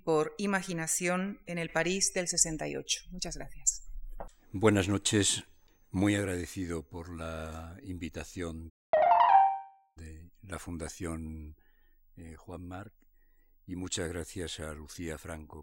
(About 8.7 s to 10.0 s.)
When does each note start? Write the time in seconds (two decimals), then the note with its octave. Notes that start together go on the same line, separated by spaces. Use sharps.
8.93 D#5
9.02 F5
9.11 A5
9.20 A#5
9.29 G5